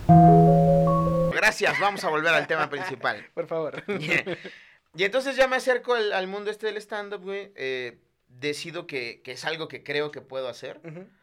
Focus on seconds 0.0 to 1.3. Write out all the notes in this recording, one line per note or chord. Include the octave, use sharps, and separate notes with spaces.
E3 F5
G#4
C#5
C#5
C#6
C5